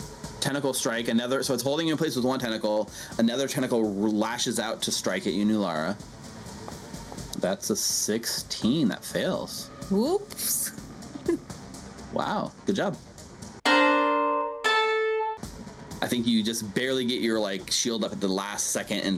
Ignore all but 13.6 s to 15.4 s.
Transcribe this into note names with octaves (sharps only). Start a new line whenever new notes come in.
D4 A#4 C5 A5
A4 A5